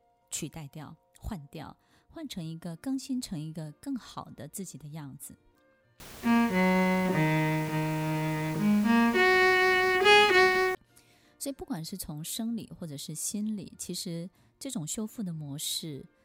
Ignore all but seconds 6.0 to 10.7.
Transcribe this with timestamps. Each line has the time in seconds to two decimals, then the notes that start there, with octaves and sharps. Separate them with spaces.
6.24 A#3
6.53 F#3
7.12 D#3
7.70 D#3
8.58 G#3
8.86 A#3
9.16 F#4
10.04 G#4
10.33 F#4